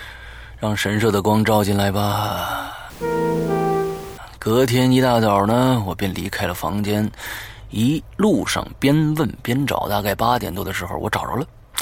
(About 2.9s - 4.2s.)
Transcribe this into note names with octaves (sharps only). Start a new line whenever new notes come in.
E2 E3 A3 A#4
G4